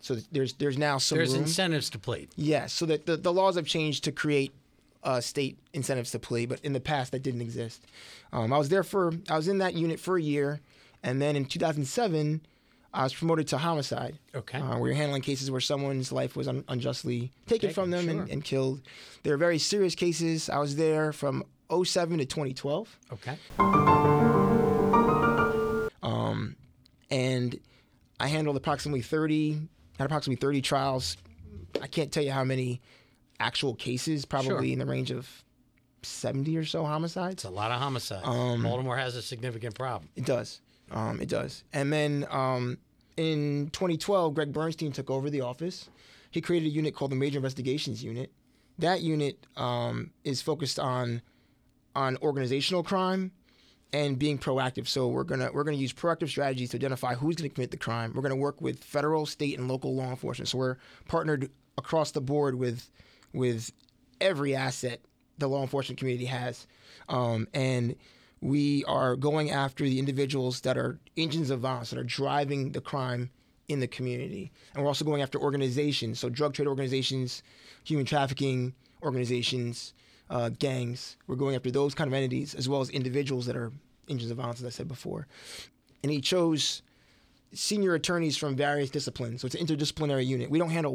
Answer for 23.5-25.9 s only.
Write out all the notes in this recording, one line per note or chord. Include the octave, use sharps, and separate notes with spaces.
G3 C6
D3 D6
D3 A5 C6
D3
A#3
G3
A#3
G3
G3
A#3 A#5 D6
D3 C6 D#6
A#3 D6 F6
A3 D6 F6
A3
A3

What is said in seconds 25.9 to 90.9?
um, and I handled approximately 30, had approximately 30 trials. I can't tell you how many actual cases, probably Sure. in the range of 70 or so homicides. It's a lot of homicides. Um, Baltimore has a significant problem. It does. Um, it does. And then um, in 2012, Gregg Bernstein took over the office. He created a unit called the Major Investigations Unit. That unit um, is focused on on organizational crime and being proactive. So we're gonna we're gonna use proactive strategies to identify who's gonna commit the crime. We're gonna work with federal, state, and local law enforcement. So we're partnered across the board with with every asset the law enforcement community has, um, and we are going after the individuals that are engines of violence that are driving the crime in the community, and we're also going after organizations, so drug trade organizations, human trafficking organizations, uh, gangs. We're going after those kind of entities as well as individuals that are engines of violence, as I said before. And he chose senior attorneys from various disciplines. So it's an interdisciplinary unit. We don't handle